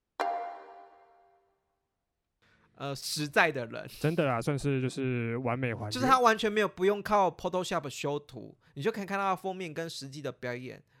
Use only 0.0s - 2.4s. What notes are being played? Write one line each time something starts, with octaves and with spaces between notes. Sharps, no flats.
G4 F5